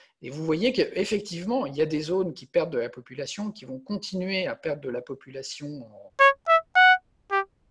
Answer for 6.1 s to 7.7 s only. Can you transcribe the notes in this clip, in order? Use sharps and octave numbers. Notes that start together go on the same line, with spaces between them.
C#5
E5
F#5
G4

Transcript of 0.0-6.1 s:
Et vous voyez qu'effectivement, il y a des zones qui perdent de la population, qui vont continuer à perdre de la population